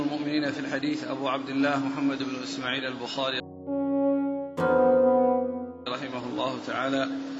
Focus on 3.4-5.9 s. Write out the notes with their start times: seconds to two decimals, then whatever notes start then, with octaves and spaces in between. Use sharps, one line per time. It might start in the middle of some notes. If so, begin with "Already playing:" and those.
Already playing: F#2 D#3 F#3
3.68 C#4
4.57 F2 F3 A#3 B3 D#4
5.02 B3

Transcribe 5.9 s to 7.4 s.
رحمه الله تعالى